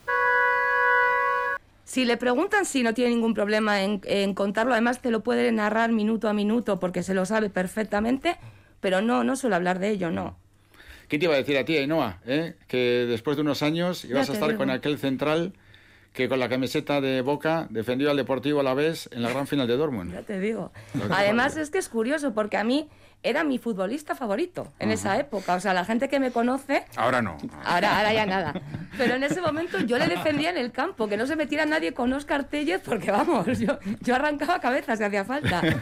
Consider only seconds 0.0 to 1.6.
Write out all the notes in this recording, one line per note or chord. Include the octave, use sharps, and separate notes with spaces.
B4 C#5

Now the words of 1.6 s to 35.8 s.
Si le preguntan, si no tiene ningún problema en, contarlo. Además, te lo puede narrar minuto a minuto porque se lo sabe perfectamente, pero no, no suele hablar de ello, no. ¿Qué te iba a decir a ti, Ainhoa? Eh? Que después de unos años ibas a estar con aquel central que con la camiseta de Boca defendió al Deportivo a la vez en la gran final de Dortmund. Ya te digo. Además es que es curioso porque a mí era mi futbolista favorito en esa época. O sea, la gente que me conoce... Ahora no. Ahora, ahora ya nada. Pero en ese momento yo le defendía en el campo, que no se metiera nadie con Oscar Tellez porque vamos, yo, yo arrancaba cabezas si hacía falta.